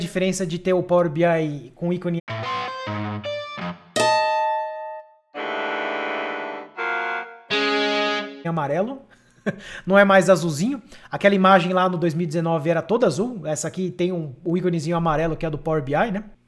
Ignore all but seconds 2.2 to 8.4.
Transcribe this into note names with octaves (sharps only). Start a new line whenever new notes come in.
A2
B3 C6
C5
G#2
D5
C2 F2
D#5 A5
D#2 D3 E3 G#3 A3 D4
F2 F#3 A#3 F4 F5
G#3 C#4 G#4